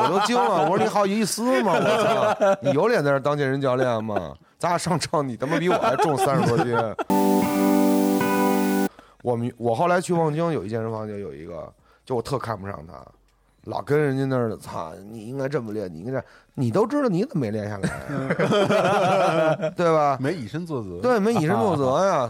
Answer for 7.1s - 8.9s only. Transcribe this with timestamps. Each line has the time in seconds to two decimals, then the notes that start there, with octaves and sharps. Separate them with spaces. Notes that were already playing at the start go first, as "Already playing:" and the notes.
Already playing: G3 B3 D4 A5
7.42 G3 B3 D4
8.21 G3 B3 D4 B4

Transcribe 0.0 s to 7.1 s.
我都惊了。我说你好意思吗？我操，你有脸在这当健身教练嘛？咱俩上秤，你他妈比我还重三十多斤。